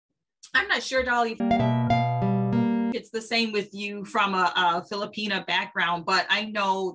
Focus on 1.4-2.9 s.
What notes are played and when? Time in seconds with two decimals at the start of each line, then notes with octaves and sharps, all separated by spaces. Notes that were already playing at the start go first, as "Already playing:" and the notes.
Already playing: G3 A#3
1.51 F5
1.59 B2 E5
1.90 B2 F5
2.22 G3
2.53 A#3